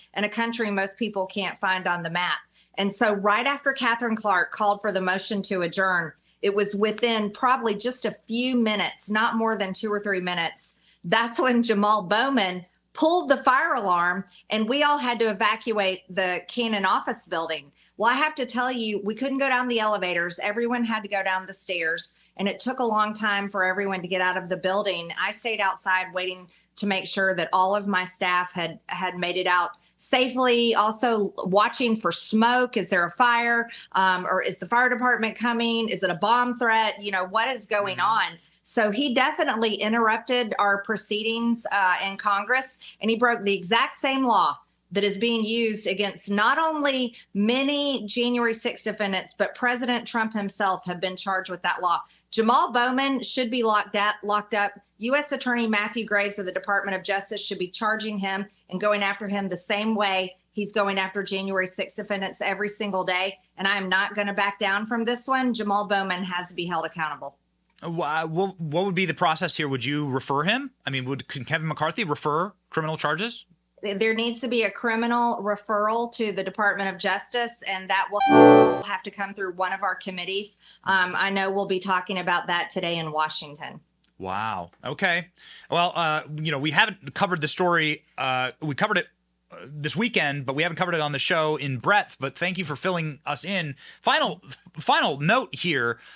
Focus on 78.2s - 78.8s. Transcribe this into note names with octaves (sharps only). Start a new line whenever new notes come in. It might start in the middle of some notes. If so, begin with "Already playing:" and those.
Already playing: G5
B2 F#3 A3 D4